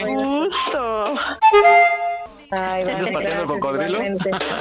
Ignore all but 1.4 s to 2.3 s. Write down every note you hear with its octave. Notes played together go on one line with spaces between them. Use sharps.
A5
G#4
F5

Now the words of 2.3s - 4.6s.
Ay, ¿Andas vale, paseando gracias, cocodrilo?